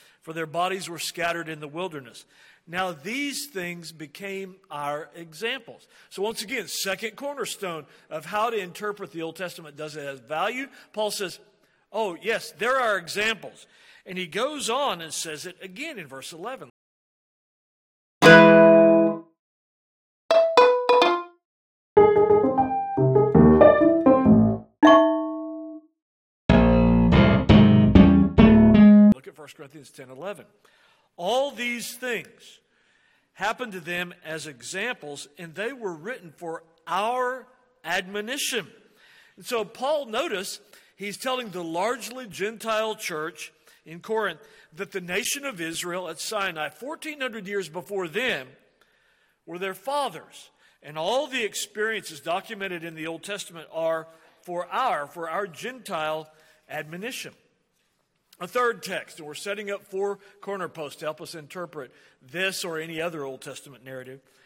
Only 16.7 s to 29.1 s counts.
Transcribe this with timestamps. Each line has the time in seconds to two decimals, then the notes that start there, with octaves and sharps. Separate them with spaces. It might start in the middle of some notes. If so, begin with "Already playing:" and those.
18.22 E3 G#3 E4 B4
20.31 E5
20.57 B4
20.89 B4
21.02 F4
21.97 G#4
22.16 G#4
22.30 G#4
22.43 C4
22.58 G5
22.97 C3
23.15 G#4
23.35 D#2
23.61 D5
23.81 E4
24.06 C4
24.25 A1
24.83 D#4 E5 C#6
26.49 A#1
27.12 E1 C2 A2
27.49 B1 G#2 C3 D#3
27.95 E2 G3 C#4
28.37 D1 A3 B3
28.74 G#3